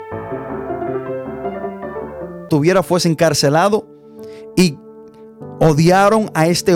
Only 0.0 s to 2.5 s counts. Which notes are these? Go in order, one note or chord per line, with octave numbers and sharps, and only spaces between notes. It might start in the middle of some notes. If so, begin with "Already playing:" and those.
Already playing: A4
A1
C3
D2
C3 F4
F4
C3
G4
C3 C5
D2
G3 F5
D5
G3 F5
D2 D5
A4
D2
C5
F3 D5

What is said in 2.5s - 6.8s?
tuviera fuese encarcelado y odiaron a este